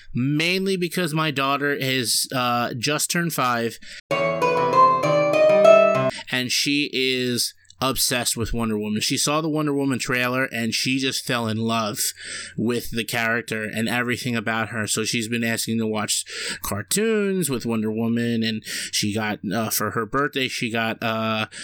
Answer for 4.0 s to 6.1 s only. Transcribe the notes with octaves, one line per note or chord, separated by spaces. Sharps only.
E2 C#5
B4
C3
C5
D#3 D5
D#5
G3
E5
C3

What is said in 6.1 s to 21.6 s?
and she is obsessed with Wonder Woman. She saw the Wonder Woman trailer and she just fell in love with the character and everything about her. So she's been asking to watch cartoons with Wonder Woman, and she got uh, for her birthday she got uh,